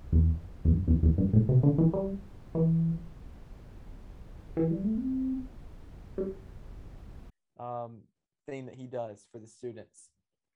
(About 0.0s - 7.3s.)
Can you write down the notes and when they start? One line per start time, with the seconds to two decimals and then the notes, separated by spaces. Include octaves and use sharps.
0.12 E2
0.65 E2
0.72 G2
0.88 E2
1.03 E2
1.18 G2
1.33 A2
1.49 C3
1.63 D3
1.78 E3
1.93 G3
2.55 E3
4.57 E3
4.71 G3
4.84 A3
4.97 C4
6.18 G3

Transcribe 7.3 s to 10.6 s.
um, thing that he does for the students.